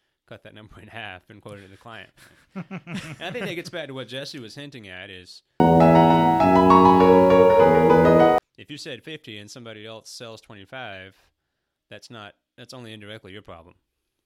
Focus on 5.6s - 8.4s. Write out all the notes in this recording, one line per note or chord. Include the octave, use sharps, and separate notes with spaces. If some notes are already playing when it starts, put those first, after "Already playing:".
Already playing: E2 F#5 A#5
E5 G#5
F#5 A#5
F#5 A#5
F#2 E5 G#5
G#5 B5
A#5 C#6
G#5 B5
A#4 C#5
A#4 C#5
A#4
E2 G#4 B4
A#4
E2 G#4 B4
B4 D#5
D#5 F#5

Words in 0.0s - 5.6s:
cut that number in half and quote it to the client. and I think that gets back to what Jesse was hinting at is